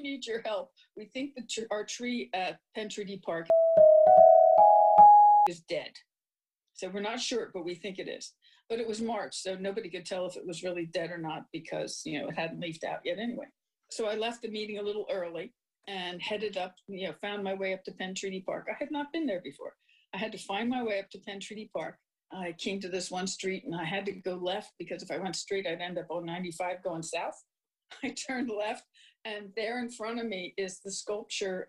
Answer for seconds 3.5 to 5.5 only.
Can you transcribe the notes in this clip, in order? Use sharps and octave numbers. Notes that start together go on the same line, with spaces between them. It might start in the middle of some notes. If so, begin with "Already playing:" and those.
Already playing: E5
D#5
F#5
E5
G#5
G#5